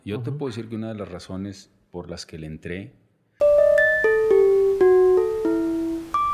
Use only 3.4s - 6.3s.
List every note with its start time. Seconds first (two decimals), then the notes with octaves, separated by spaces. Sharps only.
3.41 D5
3.58 D#5
3.78 A6
4.04 A4
4.31 G4
4.81 F#4
5.17 A4
5.45 E4
6.14 D6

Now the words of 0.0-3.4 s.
Yo te puedo decir que una de las razones por las que le entré